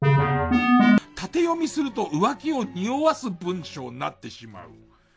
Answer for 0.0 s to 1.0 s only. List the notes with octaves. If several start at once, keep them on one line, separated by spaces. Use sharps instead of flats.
C#3
E2
B3
G#3